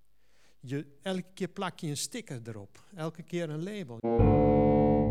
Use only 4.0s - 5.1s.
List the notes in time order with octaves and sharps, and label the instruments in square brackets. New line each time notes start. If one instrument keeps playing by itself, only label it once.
[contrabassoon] A#2
[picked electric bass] G#1 [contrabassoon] D2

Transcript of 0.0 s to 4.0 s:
Je, elke keer plak je een sticker erop. Elke keer een label.